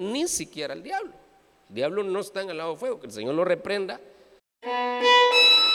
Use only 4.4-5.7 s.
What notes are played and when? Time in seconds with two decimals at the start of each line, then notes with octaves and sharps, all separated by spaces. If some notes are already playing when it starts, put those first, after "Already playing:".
4.64 B3
5.02 B4
5.33 E6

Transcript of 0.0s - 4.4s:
ni siquiera el diablo. El diablo no está en el lado de fuego, que el Señor lo reprenda